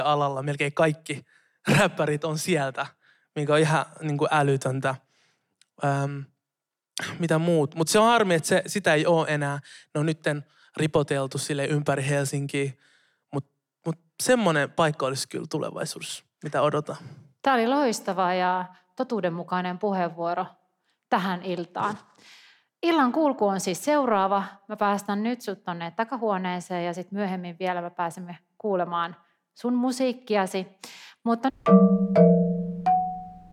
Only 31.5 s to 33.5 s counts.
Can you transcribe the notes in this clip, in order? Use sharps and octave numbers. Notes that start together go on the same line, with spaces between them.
F#3 G3 A#4 E5 D6
F3 A#4 B4 D#5 E5
F#5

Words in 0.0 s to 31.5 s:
alalla, melkein kaikki räppärit on sieltä, mikä on ihan niin kuin älytöntä. Ähm, mitä muut. Mutta se on harmi, että se, sitä ei ole enää. Ne on nytten ripoteltu sille ympäri Helsinkiä. Semmoinen paikka olisi kyllä tulevaisuudessa, mitä odotan. Tämä oli loistava ja totuudenmukainen puheenvuoro tähän iltaan. Illan kulku on siis seuraava. Mä päästän nyt sut tonne takahuoneeseen ja sitten myöhemmin vielä me pääsemme kuulemaan sun musiikkiasi. Mutta